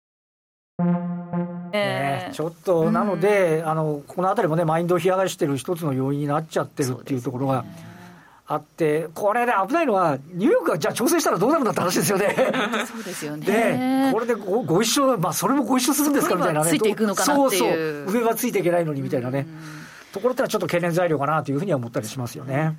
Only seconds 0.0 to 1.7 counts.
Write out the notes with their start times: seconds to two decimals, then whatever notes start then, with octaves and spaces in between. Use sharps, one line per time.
0.79 F3
1.33 F3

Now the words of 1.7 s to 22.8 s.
ねちょっと、なので、うん、あの、このあたりもね、マインドを冷やがしてる一つの要因になっちゃってるっていうところが。あって、これで危ないのは、ニューヨークがじゃあ調整したらどうなるんだって話ですよね。そうですよね。で、これでごご一緒、まあ、それもご一緒するんですかみたいなね。ついていくのかなっていう。そうそう。上はついていけないのにみたいなね。ところってのはちょっと懸念材料かなというふうには思ったりしますよね。